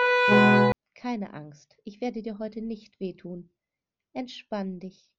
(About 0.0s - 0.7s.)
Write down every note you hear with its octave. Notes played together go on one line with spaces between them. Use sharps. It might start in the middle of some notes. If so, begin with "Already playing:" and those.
Already playing: B4
B2 G#3 B3